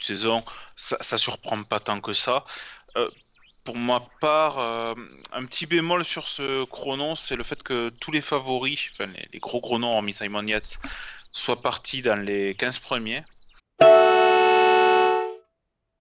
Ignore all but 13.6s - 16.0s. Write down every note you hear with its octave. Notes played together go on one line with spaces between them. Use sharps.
F#4 A4 E5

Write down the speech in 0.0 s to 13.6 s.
de saison, ça, ça surprend pas tant que ça. Pour ma part, un petit bémol sur ce chrono, c'est le fait que tous les favoris, enfin, les, gros gros noms, hormis Simon Yates, soient partis dans les 15 premiers.